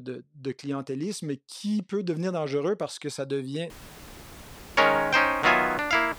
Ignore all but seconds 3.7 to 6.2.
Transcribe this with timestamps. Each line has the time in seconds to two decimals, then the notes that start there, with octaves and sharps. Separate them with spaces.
4.77 D#3 G#3 C#4 A#4 C#5
5.13 C#4 D#4 C5 G5
5.43 D#3 F#3 B3 F4 E5 G#5
5.79 D4
5.91 A#3 E4 F5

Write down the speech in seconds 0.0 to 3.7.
de, clientélisme qui peut devenir dangereux parce que ça devient,